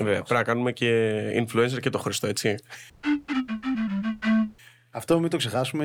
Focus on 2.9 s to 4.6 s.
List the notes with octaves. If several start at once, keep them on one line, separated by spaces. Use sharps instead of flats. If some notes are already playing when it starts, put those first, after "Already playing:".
D4
D4
C4
A3
C4
A3
G3
A3
A3